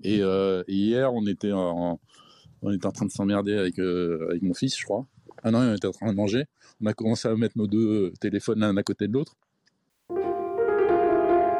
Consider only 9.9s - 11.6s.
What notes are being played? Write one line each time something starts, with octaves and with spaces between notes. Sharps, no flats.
F4
G4
F4
A#4
G#4
G4
F4
E4
F4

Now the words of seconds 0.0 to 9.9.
Et, euh, et hier, on était en, on était en train de s'emmerder avec, euh, avec mon fils, je crois. Ah non, on était en train de manger. On a commencé à mettre nos deux téléphones l'un à côté de l'autre.